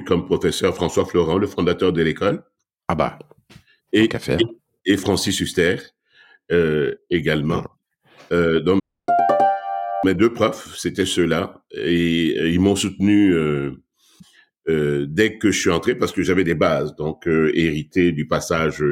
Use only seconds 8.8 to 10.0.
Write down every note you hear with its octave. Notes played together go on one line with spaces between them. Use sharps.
F5
G5
D5
G5